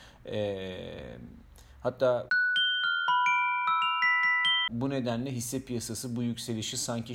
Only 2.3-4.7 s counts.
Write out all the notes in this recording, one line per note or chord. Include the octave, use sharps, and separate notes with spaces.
F#6
G7
F6
B5
D7
E6
F7
B6
B6
G7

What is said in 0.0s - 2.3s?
E, hatta